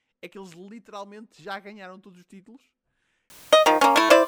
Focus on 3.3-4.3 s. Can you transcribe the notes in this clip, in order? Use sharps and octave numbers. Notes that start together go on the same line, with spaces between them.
D#5
D#3 F3
A#3 C#4
A3 E4
E4 C5 D5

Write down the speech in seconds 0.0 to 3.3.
É que eles literalmente já ganharam todos os títulos